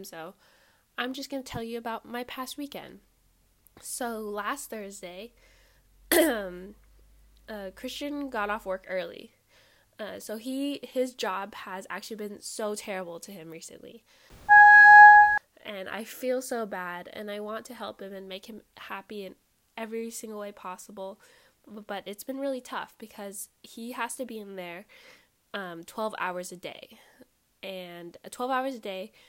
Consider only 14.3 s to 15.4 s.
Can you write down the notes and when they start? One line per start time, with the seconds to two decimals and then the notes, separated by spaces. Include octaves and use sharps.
14.50 G#5